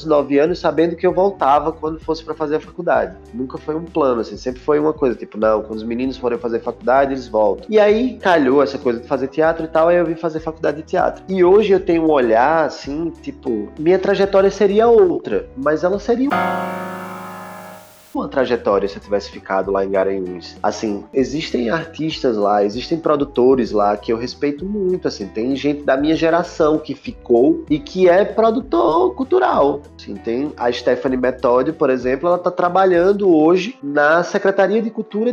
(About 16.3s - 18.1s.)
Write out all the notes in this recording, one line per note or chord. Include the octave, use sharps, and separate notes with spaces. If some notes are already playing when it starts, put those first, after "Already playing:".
G#1 F3 F#3 F5 F#5 D#6